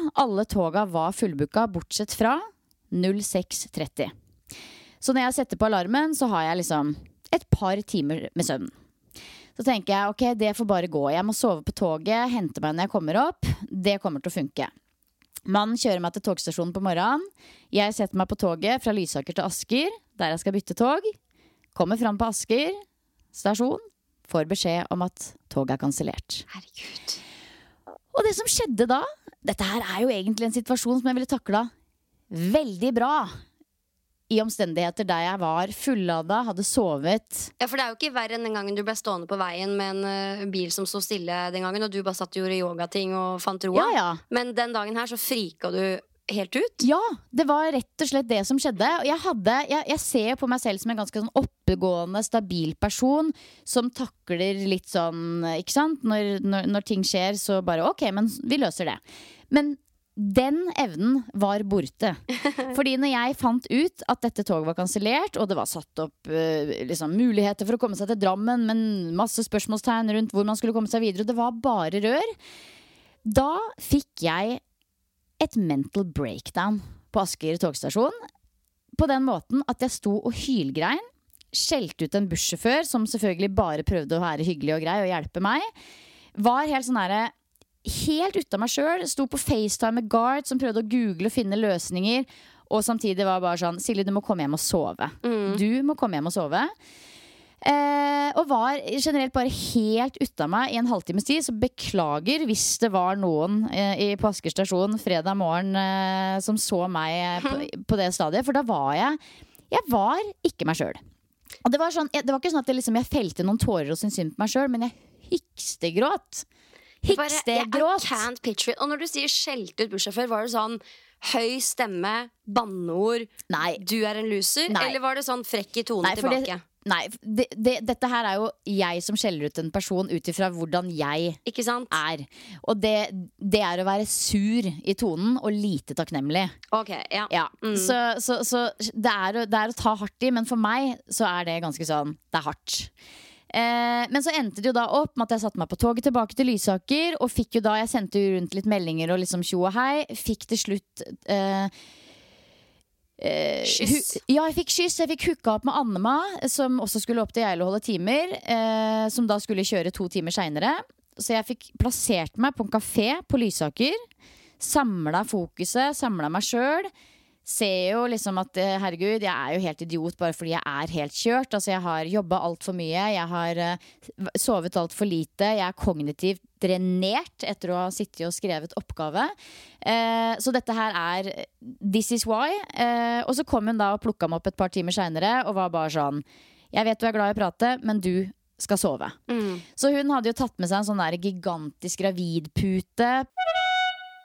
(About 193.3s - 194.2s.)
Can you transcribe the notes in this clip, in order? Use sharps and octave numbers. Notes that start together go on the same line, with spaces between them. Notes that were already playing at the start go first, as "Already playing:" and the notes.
F#5
E5
F#5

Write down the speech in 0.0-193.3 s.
Alle toga var fullbooka, bortsett fra 06.30. Så når jeg setter på alarmen, så har jeg liksom et par timer med søvn. Så tenker jeg ok, det får bare gå. Jeg må sove på toget, hente meg når jeg kommer opp. Det kommer til å funke. Mannen kjører meg til togstasjonen på morgenen. Jeg setter meg på toget fra Lysaker til Asker, der jeg skal bytte tog. Kommer fram på Asker stasjon, får beskjed om at toget er kansellert. Herregud. Og det som skjedde da Dette her er jo egentlig en situasjon som jeg ville takla veldig bra. I omstendigheter der jeg var fullada, hadde sovet. Ja, for det er jo ikke verre enn den gangen du ble stående på veien med en eh, bil som sto stille den gangen, og du bare satt og gjorde yogating og fant roa. Ja, ja. Men den dagen her så frika du helt ut. Ja, det var rett og slett det som skjedde. Og jeg, hadde, jeg, jeg ser på meg selv som en ganske sånn oppegående, stabil person som takler litt sånn, ikke sant? Når, når, når ting skjer, så bare ok, men vi løser det. Men den evnen var borte. Fordi når jeg fant ut at dette toget var kansellert, og det var satt opp eh, liksom, muligheter for å komme seg til Drammen, men masse spørsmålstegn rundt hvor man skulle komme seg videre, og det var bare rør, da fikk jeg et mental breakdown på Asker togstasjon. På den måten at jeg sto og hylgrein. Skjelte ut en bussjåfør som selvfølgelig bare prøvde å være hyggelig og grei og hjelpe meg. Var helt sånn herre Helt ute av meg sjøl. Sto på FaceTime med Guard som prøvde å google og finne løsninger. Og samtidig var bare sånn Silje, du må komme hjem og sove. Du må komme hjem og sove. Eh, og var generelt bare helt ute av meg i en halvtimes tid. Så beklager hvis det var noen eh, i, på Asker stasjon fredag morgen eh, som så meg eh, på, på det stadiet. For da var jeg Jeg var ikke meg sjøl. Og det var, sånn, jeg, det var ikke sånn at jeg, liksom, jeg felte noen tårer og syntes synd på meg sjøl, men jeg hykstegråt. Jeg, I can't picture it. Og når du sier skjelte ut bussjåfør, var det sånn høy stemme, banneord, Nei. du er en loser? Nei. Eller var det sånn frekk i tonen Nei, tilbake? det, nei det, det, dette her er jo jeg som skjeller ut en person ut ifra hvordan jeg er. Og det, det er å være sur i tonen og lite takknemlig. Ok, ja. Ja, Så, så, så det, er det er å ta hardt i, men for meg så er det ganske sånn Det er hardt. Eh, men så endte det jo da opp med at jeg satte meg på toget tilbake til Lysaker. Og fikk jo da, jeg sendte jo rundt litt meldinger og liksom tjo og hei. Fikk til slutt eh, eh, Kyss. Ja, jeg fikk kyss. Jeg fikk hooka opp med Annema, som også skulle opp til Geilo og holde timer. Eh, som da skulle kjøre to timer seinere. Så jeg fikk plassert meg på en kafé på Lysaker. Samla fokuset, samla meg sjøl. Ser jo liksom at eh, herregud, jeg er jo helt idiot bare fordi jeg er helt kjørt. Altså Jeg har jobba altfor mye, jeg har eh, sovet altfor lite. Jeg er kognitivt drenert etter å ha sittet og skrevet oppgave. Eh, så dette her er This is why. Eh, og så kom hun da og plukka meg opp et par timer seinere og var bare sånn Jeg vet du er glad i å prate, men du skal sove. Så hun hadde jo tatt med seg en sånn der gigantisk gravidpute.